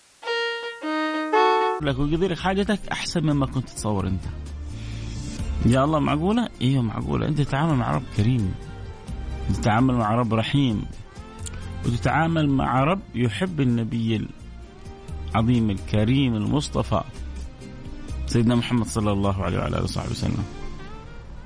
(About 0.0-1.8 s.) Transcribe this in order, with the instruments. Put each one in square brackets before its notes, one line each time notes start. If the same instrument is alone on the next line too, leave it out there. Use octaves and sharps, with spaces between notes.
[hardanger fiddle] A#4
D#4
[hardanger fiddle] F#4 [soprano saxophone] A4